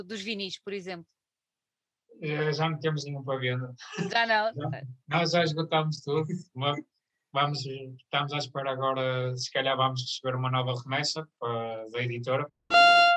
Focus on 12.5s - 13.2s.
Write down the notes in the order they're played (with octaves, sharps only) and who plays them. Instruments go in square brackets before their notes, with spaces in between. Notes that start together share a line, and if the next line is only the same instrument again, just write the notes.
[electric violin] F5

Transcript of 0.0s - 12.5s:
dos vinis, por exemplo? Eh, já não temos nenhum para venda. Já não? Já, nós já esgotámos tudo. Vamos, estamos à espera agora, se calhar vamos receber uma nova remessa para, da editora,